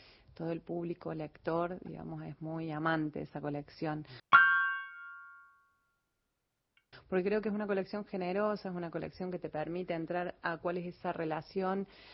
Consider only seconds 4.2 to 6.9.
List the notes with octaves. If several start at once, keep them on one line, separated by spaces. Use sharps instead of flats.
C#6 F6 G6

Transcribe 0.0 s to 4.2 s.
todo el público lector, digamos, es muy amante esa colección,